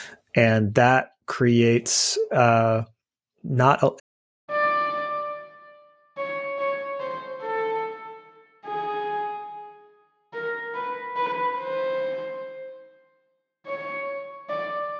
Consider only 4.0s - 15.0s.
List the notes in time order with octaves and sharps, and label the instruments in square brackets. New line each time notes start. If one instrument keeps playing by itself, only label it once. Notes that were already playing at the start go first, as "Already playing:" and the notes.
[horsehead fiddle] D5
C#5
C#5
C5
A4
G#4
A#4
B4
B4
C5
C#5
D5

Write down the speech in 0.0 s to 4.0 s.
And that creates uh, not,